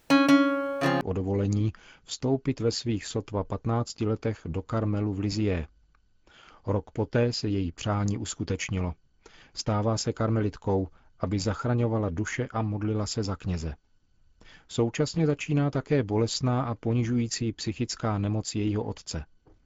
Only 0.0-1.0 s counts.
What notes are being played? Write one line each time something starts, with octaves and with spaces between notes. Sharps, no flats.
C#4
C#4
C#3 F3 A3 C4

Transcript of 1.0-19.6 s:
o dovolení vstoupit ve svých sotva 15 letech do Karmelu v Lizie. Rok poté se její přání uskutečnilo. Stává se karmelitkou aby zachraňovala duše a modlila se za kněze. Současně začíná také bolestná a ponižující psychická nemoc jejího otce.